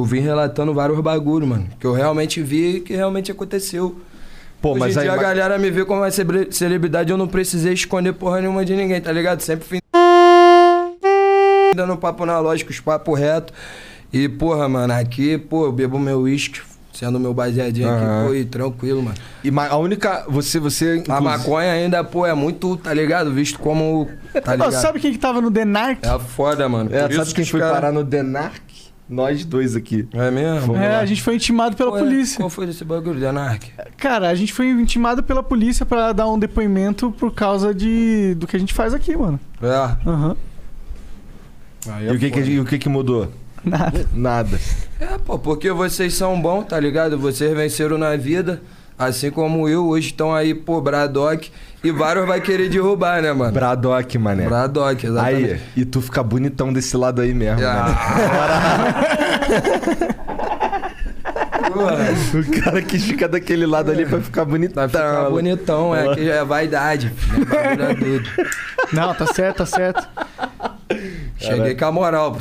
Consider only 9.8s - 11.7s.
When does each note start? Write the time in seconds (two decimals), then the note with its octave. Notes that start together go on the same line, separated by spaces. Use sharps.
9.95 F4
11.04 G4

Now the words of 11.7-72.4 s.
dando papo na lógica, os papo reto. E, porra, mano, aqui, pô, eu bebo meu uísque, sendo meu baseadinho aqui, pô, e tranquilo, mano. E a única. Você. você A inclusive- maconha ainda, pô, é muito, tá ligado? Visto como. Tá ligado? sabe quem que tava no The Narc? É foda, mano. É, Por sabe quem que foi cara- parar no Denark? Nós dois aqui. É mesmo? Vamos É, lá. a gente foi intimado pela Qual é- polícia. Qual foi desse bagulho, Denark? Cara, a gente foi intimado pela polícia pra dar um depoimento por causa de do que a gente faz aqui, mano. É. Aham. Aí E é o que, que, e o que que mudou? Nada. Nada. É, pô, porque vocês são bons, tá ligado? Vocês venceram na vida, assim como eu, hoje estão aí, pô, Bradock, e vários vai querer derrubar, né, mano? Bradock, mané. Bradock, exatamente. Aí, e tu fica bonitão desse lado aí mesmo, mané. Porra, O cara que fica daquele lado ali pra ficar bonitão. vai ficar bonitão, é que é vaidade. é. Não, tá certo, tá certo. Cheguei com a moral,